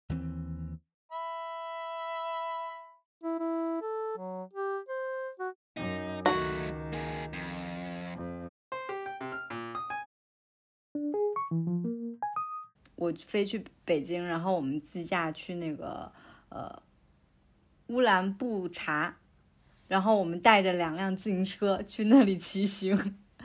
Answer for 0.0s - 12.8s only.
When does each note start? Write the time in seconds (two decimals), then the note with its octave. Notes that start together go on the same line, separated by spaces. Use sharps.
0.09 D#2 E3 A3 C4
1.12 E5 B5
3.24 E4
3.40 E4
3.82 A4
4.17 F#3
4.53 G4
4.89 C5
5.39 F#4
5.77 F#2 D#4
6.26 C#2 D#3 F#3 A3 F#4
6.93 A#3 G#4
7.33 F2
8.15 F2
8.72 C5
8.89 G4
9.06 G5
9.21 C3
9.32 F6
9.50 A#2
9.75 D#6
9.90 G#5
10.95 D4
11.14 G#4
11.36 C#6
11.51 E3
11.67 F3
11.84 A#3
12.22 G#5
12.36 D#6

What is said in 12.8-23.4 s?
我飞去北京，然后我们自驾去那个呃乌兰布查，然后我们带着两辆自行车去那里骑行。